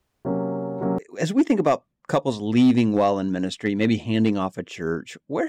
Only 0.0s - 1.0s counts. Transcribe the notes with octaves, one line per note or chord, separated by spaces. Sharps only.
C3 F#3 A#3 C#4
C3 F#3 A#3 C#4